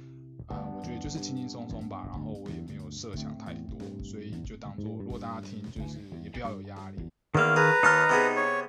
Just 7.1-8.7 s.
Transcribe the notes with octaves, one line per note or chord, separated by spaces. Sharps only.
E2 D#3 A#3 F5
G#4 B4 A#5
D#2 D#4 A5 C6 F6
C3 B3 G#4
C#5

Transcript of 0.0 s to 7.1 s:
呃，我觉得就是轻轻松松吧。然后我也没有设想太多，所以就当做如果大家听，就是也不要有压力。